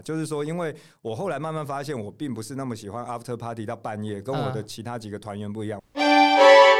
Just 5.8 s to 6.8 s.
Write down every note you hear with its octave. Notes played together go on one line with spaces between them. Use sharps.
D4 G5
G4 A4 C#5 B5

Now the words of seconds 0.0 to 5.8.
就是说，因为我后来慢慢发现，我并不是那么喜欢 after party 到半夜，跟我的其他几个团员不一样。